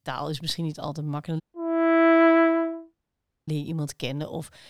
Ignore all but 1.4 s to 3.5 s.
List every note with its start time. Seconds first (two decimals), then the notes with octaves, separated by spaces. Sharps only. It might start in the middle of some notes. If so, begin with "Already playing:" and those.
1.57 E4